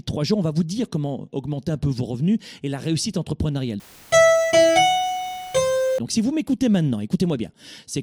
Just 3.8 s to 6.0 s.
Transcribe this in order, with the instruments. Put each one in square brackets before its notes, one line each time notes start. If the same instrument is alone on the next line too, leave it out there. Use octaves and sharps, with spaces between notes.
[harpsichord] E5
E4
F#5
C5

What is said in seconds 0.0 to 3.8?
de trois jours, on va vous dire comment augmenter un peu vos revenus et la réussite entrepreneuriale.